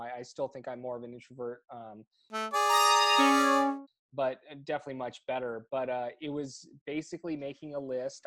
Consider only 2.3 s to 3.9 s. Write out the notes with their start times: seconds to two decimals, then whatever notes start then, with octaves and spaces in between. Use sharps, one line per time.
2.32 A3
2.53 G#4 D5
2.69 A#5 D#6
3.18 C#4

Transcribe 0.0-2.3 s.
I, I, still think I'm more of an introvert, um,